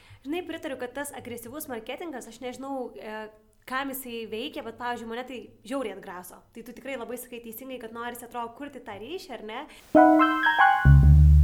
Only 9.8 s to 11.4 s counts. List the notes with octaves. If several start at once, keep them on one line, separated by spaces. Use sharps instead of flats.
D#4 E5 F#5 B5
C6 E6 G6
A#5 G6 G#6
G5 G#5 C6 C#6 F#6
C#2
D2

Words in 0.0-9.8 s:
Žinai, pritariu, kad tas agresyvus marketingas, aš nežinau, e, kam jisai veikia, bet, pavyzdžiui, mane tai žiauriai atgraso. Tai tu tikrai labai sakai teisingai, kad norisi, atrodo, kurti tą ryšį, ar ne?